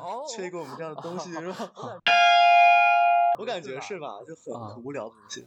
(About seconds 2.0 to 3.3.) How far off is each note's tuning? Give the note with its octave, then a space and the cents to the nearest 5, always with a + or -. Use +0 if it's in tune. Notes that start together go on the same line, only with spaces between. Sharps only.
F5 +0 G#5 -25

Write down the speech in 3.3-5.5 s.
我感觉是吧？就很无聊的东西。